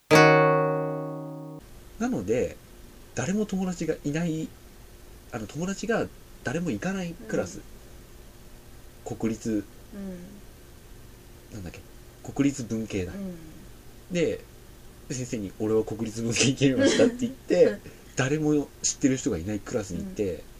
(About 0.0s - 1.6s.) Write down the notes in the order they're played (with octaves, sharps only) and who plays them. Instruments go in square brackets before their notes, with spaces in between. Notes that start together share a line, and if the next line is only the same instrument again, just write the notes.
[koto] D#3 C#4 F#4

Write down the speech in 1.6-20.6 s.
う。なので誰も友達がいないあの友達が誰も行かないクラス、国立。うん。なんだっけ。国立文系だ、うん。で先生に「俺は国立文系行けました」って言って、う ん誰も知ってる人がいないクラスに行って、